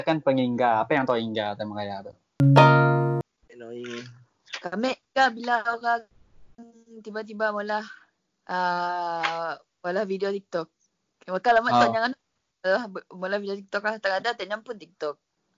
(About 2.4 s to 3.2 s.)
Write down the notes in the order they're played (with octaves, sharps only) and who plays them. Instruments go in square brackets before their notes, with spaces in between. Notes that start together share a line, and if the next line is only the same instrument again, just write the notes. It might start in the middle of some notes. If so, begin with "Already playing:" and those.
Already playing: [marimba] C#3 C#4
[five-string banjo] A#3 F4 A#4 D#5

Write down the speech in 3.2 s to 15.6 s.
Annoying. Kami kan bila orang tiba-tiba mula uh, mula video TikTok. Maka lama Ah. tak jangan uh, mula video TikTok lah tak ada tak nyampun TikTok.